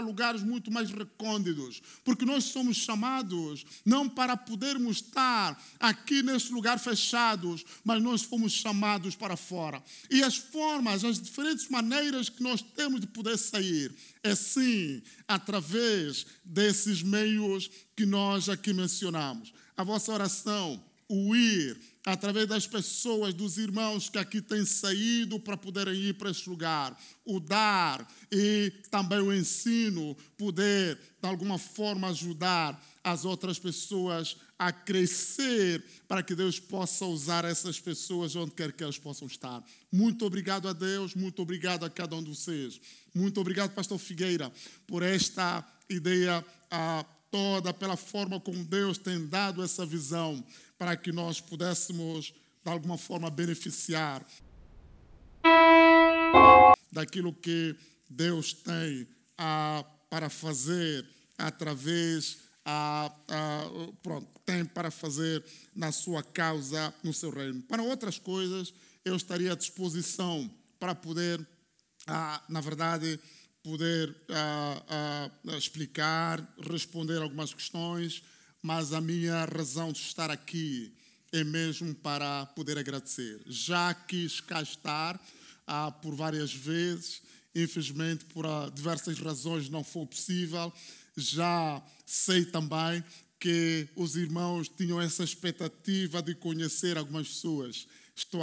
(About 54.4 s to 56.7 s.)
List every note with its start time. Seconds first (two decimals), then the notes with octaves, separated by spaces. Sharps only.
55.45 E4
56.34 C5 F#5 G#5 C#6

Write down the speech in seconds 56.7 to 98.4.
daquilo que Deus tem a, para fazer através a, a, pronto, tem para fazer na sua causa, no seu reino. Para outras coisas, eu estaria à disposição para poder, ah, na verdade, poder ah, ah, explicar, responder algumas questões, mas a minha razão de estar aqui é mesmo para poder agradecer. Já quis cá estar ah, por várias vezes, infelizmente por diversas razões não foi possível. Já sei também que os irmãos tinham essa expectativa de conhecer algumas pessoas. Estou